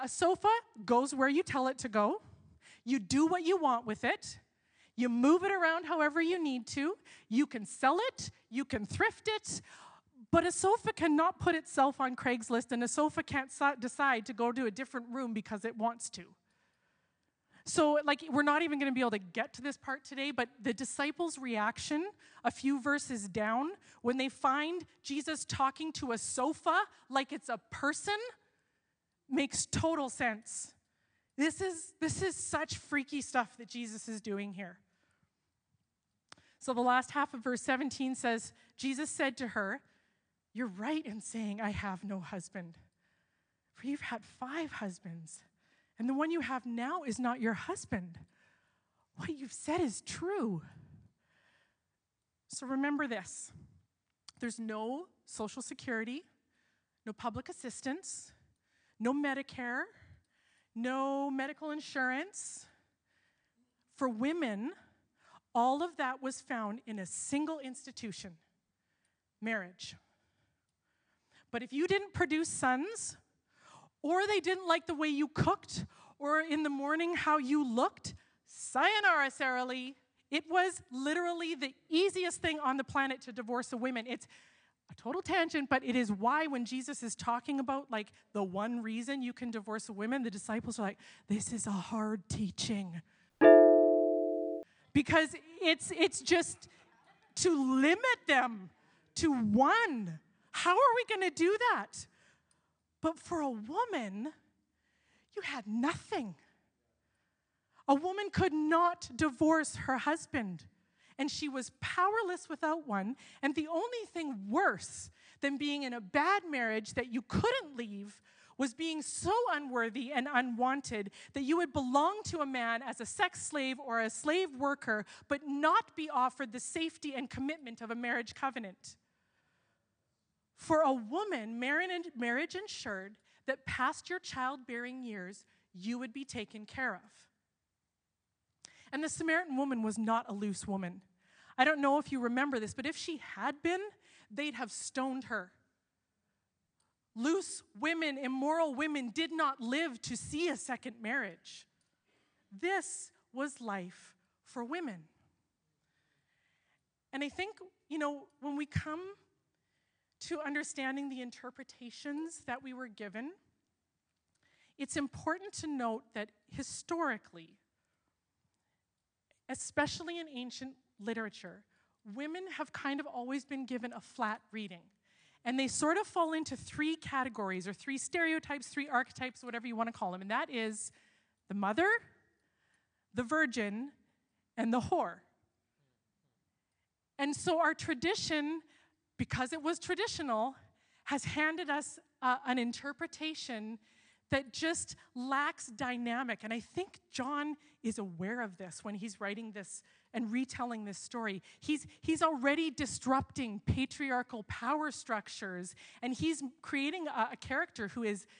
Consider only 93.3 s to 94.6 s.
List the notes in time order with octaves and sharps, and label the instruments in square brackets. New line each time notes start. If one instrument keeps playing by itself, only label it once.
[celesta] D#4 F4 A4 C5 E5